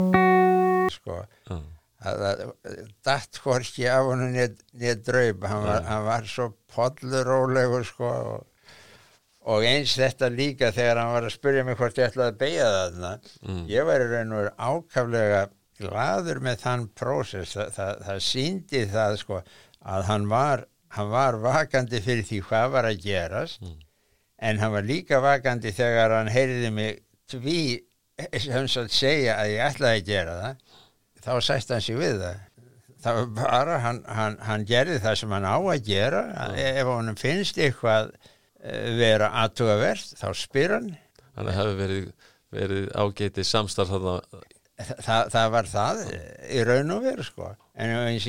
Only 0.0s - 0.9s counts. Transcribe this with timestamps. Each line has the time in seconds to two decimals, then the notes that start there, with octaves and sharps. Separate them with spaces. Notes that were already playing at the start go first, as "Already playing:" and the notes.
Already playing: F#3
0.14 F#4